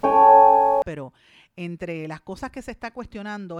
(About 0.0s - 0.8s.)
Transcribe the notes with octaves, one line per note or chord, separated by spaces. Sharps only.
A4 C#5 G5 G#5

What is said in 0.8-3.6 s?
Pero entre las cosas que se está cuestionando